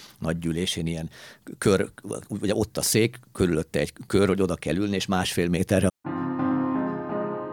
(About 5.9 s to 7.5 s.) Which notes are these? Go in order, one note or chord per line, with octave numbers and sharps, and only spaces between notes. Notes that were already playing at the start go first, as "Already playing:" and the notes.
G#2 F3 C4
G#2 F3 C4
F3 G#3 D#4
F3 G#3 D#4